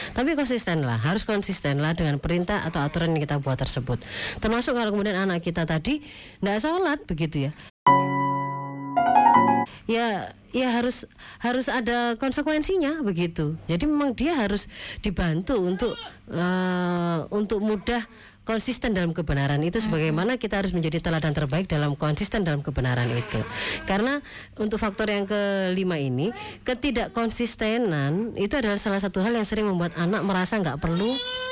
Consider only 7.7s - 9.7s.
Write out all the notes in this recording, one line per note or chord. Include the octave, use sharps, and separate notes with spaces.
C#3 F#3 C#4 B5
F5
F#5
G#5
A#5
A#2 F#3 C#4 B5
G#5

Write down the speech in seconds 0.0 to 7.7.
Tapi konsisten lah harus konsisten lah dengan perintah atau aturan yang kita buat tersebut. Termasuk kalau kemudian anak kita tadi nggak sholat begitu ya